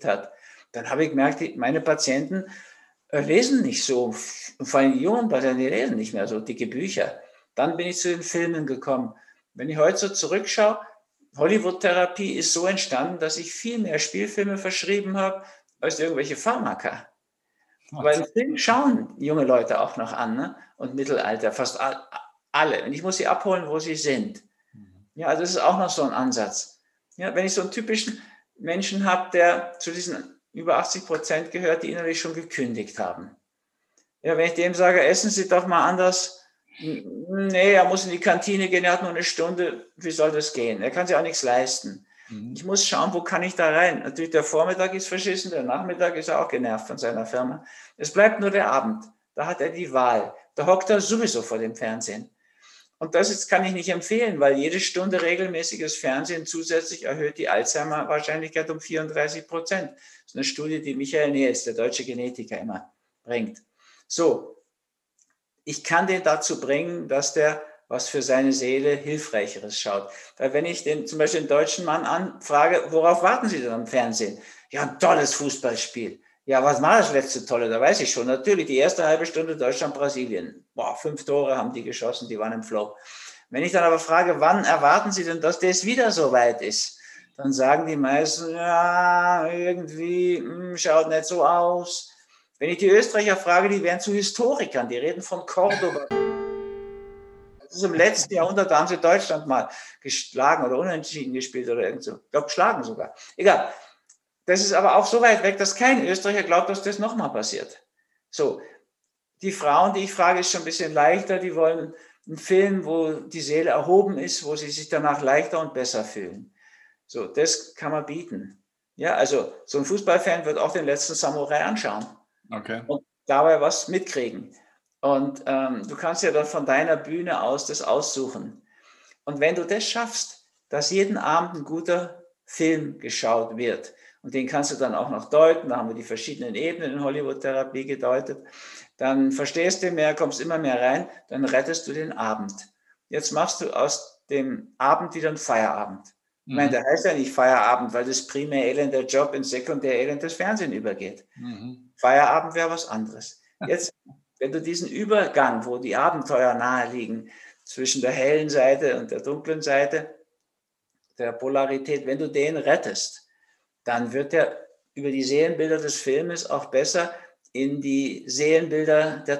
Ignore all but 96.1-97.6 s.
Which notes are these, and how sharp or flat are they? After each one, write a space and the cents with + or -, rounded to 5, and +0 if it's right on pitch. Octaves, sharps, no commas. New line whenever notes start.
A3 +20 G4 +25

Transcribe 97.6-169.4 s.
Das ist im letzten Jahrhundert, da haben sie Deutschland mal geschlagen oder unentschieden gespielt oder irgend so. Ich glaube, geschlagen sogar. Egal. Das ist aber auch so weit weg, dass kein Österreicher glaubt, dass das nochmal passiert. So. Die Frauen, die ich frage, ist schon ein bisschen leichter. Die wollen einen Film, wo die Seele erhoben ist, wo sie sich danach leichter und besser fühlen. So, das kann man bieten. Ja, also so ein Fußballfan wird auch den letzten Samurai anschauen. Okay. Und dabei was mitkriegen. Und ähm, du kannst ja dann von deiner Bühne aus das aussuchen. Und wenn du das schaffst, dass jeden Abend ein guter Film geschaut wird, und den kannst du dann auch noch deuten, da haben wir die verschiedenen Ebenen in Hollywood-Therapie gedeutet, dann verstehst du mehr, kommst immer mehr rein, dann rettest du den Abend. Jetzt machst du aus dem Abend wieder einen Feierabend. Ich meine, mhm. der heißt ja nicht Feierabend, weil das primär Elend der Job in sekundär Elend des Fernsehen übergeht. Mhm. Feierabend wäre was anderes. Jetzt, wenn du diesen Übergang, wo die Abenteuer nahe liegen, zwischen der hellen Seite und der dunklen Seite, der Polarität, wenn du den rettest, dann wird er über die Seelenbilder des Filmes auch besser in die Seelenbilder der